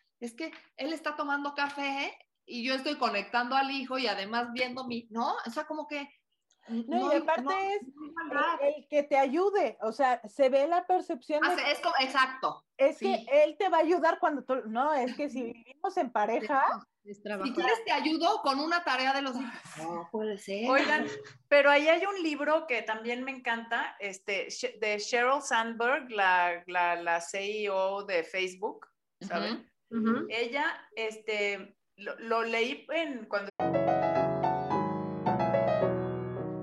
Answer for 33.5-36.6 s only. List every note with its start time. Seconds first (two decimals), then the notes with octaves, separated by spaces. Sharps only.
33.60 F#2 C#3 E3 D#5 F#5
33.74 C#5 E5
33.87 D#5 F#5
34.02 E5 G#5
34.15 E2 C#3 F#3 E5 G#5
34.43 F#5 A5
34.70 G#2 D#3 F#3 G#5 B5
35.26 C#2 B2 F#3 F#5 A5
35.39 E5 G#5
35.53 C#5 E5
35.67 D#5
35.81 E2 B2 F#3 C#5
36.36 D#3 F#3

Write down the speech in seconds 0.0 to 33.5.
es que él está tomando café y yo estoy conectando al hijo y además viendo mi, ¿no? O sea, como que... No, y aparte es el, que te ayude, o sea, se ve la percepción. Ah, es como, exacto. Es que él te va a ayudar cuando tú, no, es que si vivimos en pareja, si quieres te ayudo con una tarea de los hijos. No puede ser. Oigan, pero ahí hay un libro que también me encanta, este, de Sheryl Sandberg, la, la, la CEO de Facebook, ¿saben? Ella, este, lo, leí en, cuando